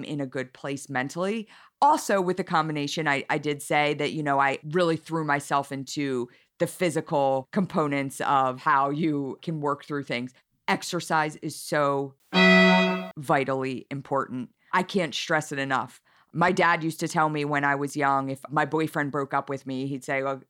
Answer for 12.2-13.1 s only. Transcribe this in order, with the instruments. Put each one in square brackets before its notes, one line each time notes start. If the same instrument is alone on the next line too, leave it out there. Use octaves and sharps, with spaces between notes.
[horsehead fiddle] F#3 [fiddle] E5 D#6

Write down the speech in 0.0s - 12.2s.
in a good place mentally. Also, with the combination, I, I did say that, you know, I really threw myself into the physical components of how you can work through things. Exercise is so